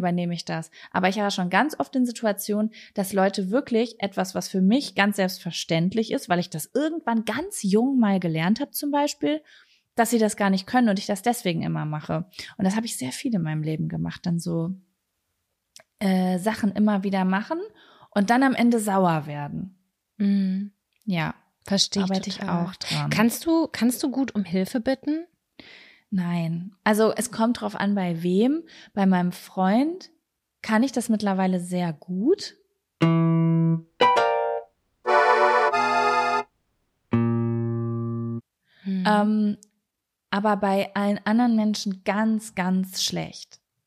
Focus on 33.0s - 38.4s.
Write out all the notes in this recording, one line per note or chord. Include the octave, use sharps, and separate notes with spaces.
E3
B4 G5 B5
A#4 C5 D5 F5 G5 A#5
A#3 F#4 A4 B4 D5
B2 G#4 F5 A5 D#6
A#2